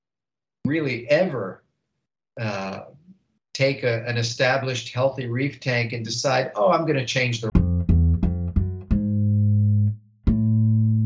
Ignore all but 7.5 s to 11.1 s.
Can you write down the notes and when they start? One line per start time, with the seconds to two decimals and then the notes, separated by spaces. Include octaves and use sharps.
7.55 F2
7.89 E2
8.23 F2
8.56 F#2
8.91 G#2
10.27 A2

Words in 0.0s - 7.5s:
really ever uh, take a, an established healthy reef tank and decide, oh, I'm going to change the